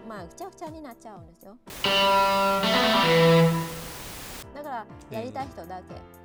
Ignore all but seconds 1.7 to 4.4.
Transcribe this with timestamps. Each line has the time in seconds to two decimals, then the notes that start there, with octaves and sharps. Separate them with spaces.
1.85 G3
2.64 A3
2.73 B3
2.84 A3
2.93 G3
3.03 E3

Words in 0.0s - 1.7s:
まあぐちゃぐちゃになっちゃうんですよ。